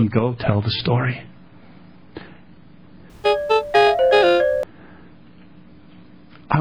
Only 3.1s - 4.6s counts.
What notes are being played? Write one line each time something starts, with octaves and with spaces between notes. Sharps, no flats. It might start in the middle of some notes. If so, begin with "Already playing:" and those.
G#4 D5
A4
G#4 F5
E5
C5
G#4 D5
F4 C5
D5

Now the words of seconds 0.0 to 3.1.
him, Go tell the story.